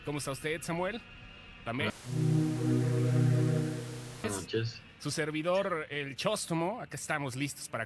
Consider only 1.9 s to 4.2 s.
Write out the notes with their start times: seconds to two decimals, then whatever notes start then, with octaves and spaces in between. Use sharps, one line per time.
2.03 B2 D#3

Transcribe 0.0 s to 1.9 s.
¿cómo está usted, Samuel? También.